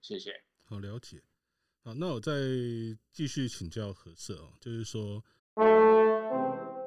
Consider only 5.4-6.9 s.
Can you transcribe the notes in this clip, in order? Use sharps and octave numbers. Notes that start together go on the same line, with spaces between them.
G#2 F#3 A3
C#2 C3 E3 C4